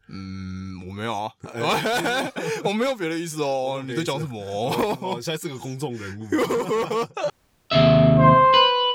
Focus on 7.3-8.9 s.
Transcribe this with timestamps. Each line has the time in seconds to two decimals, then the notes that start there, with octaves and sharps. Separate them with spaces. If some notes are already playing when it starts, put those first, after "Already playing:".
7.71 D#2 C3 E5
8.18 C5
8.54 B4